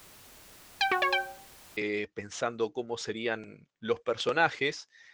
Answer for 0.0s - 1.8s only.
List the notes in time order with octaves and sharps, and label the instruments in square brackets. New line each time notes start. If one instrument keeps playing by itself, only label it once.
[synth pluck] G5
F#4
C#5
G5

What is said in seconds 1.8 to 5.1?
pensando cómo serían los personajes,